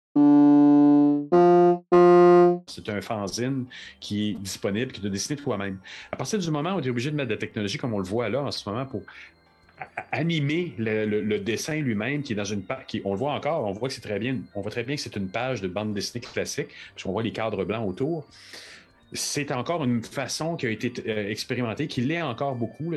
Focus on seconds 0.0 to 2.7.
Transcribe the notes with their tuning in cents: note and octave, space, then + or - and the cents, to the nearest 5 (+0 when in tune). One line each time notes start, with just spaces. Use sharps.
D3 -20
F3 +10
F3 +15